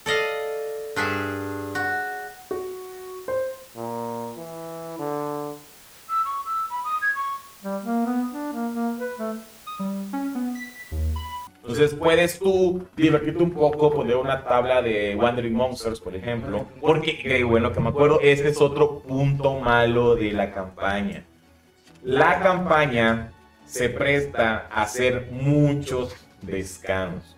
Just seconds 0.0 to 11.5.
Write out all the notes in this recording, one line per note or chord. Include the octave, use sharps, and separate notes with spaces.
A4 D5 D#5 F5
G2 D4 G#4 E5
F#4
F#4
C5
A#2
E3
D3
E6
C#6
E6
B5
D#6
G#6
C#6
G3
A#3
B3
D4
A#3
A#3
B4
A3
D#6
G3
C#4
B3
B6
D#2
B5